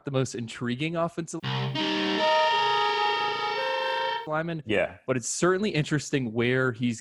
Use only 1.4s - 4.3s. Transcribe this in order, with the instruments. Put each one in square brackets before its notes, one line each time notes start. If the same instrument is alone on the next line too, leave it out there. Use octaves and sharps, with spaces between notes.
[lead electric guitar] C2
G3 D#4
[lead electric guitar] A4 A#4 [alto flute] D#5
[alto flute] G#4
C5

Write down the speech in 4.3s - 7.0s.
lineman. Yeah. But it's certainly interesting where he's